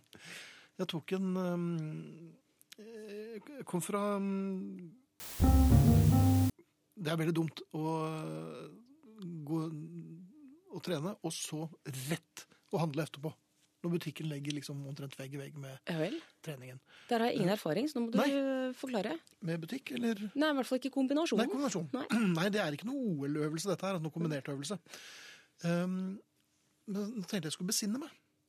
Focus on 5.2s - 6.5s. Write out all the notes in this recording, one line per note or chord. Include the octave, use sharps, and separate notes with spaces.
F1 C#2 C4
D2 A2 C#3 A#3
D2 G2 D#3 A#3
G2 C4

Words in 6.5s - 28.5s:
Det er veldig dumt å uh, gå og trene, og så rett å handle etterpå. Når butikken legger liksom omtrent vegg i vegg med Ja treningen. Der har jeg ingen erfaring, så nå må du Nei. eh, forklare. Med butikk, eller Nei, i hvert fall ikke kombinasjonen. Nei, kombinasjon. Nei. Nei, det er ikke noe OL-øvelse, dette her. Noe kombinert øvelse. Um, men nå tenkte jeg jeg skulle besinne meg.